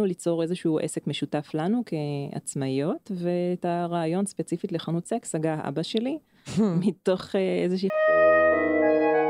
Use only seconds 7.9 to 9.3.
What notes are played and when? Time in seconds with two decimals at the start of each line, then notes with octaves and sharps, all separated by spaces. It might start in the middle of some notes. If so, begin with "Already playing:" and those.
Already playing: D#5
8.06 E2
8.51 D#3 E5
8.82 G#5
8.98 D#3
9.13 F#5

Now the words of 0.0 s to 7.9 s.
ליצור איזשהו עסק משותף לנו כעצמאיות, ואת הרעיון ספציפית לחנות סקס הגה אבא שלי, מתוך איזושהי